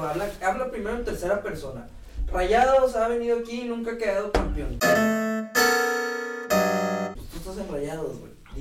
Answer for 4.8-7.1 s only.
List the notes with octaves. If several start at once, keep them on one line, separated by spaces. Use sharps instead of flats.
F2 C#3 B3 F#4 D#5
A3
B3 C#4 A4 A#4 C#5 F#5
G2 F#3 D#5